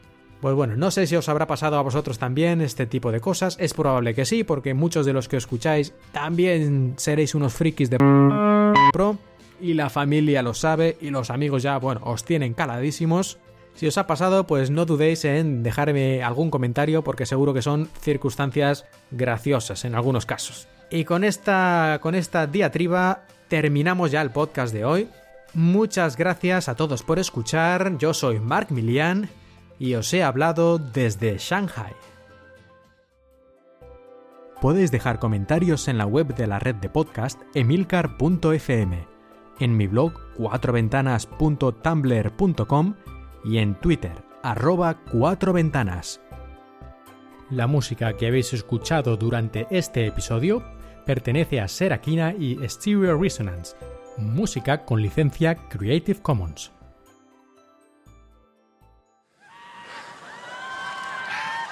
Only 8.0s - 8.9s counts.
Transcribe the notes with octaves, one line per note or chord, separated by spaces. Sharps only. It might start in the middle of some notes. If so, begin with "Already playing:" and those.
Already playing: C#3
G#3
C#3 B5